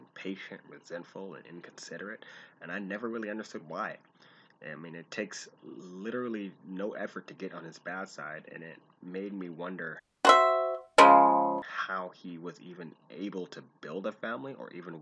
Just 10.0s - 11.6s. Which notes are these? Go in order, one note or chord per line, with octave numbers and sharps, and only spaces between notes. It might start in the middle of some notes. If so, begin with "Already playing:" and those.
F#4 C5 E5
C#3 F3 G#3